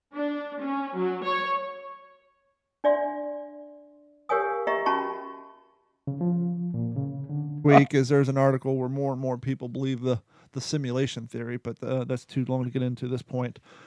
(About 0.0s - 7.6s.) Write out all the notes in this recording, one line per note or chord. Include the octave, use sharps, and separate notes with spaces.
D4
C#4
F#3
C#5
D4 D5 E5 C6
G4 A#4 C#5 F5 G#5 D#6
G4 D#5 E5 A#5 C#6
C#4 F#4 A5 B5 C#6
C#3
F3
A#2
C#3
D3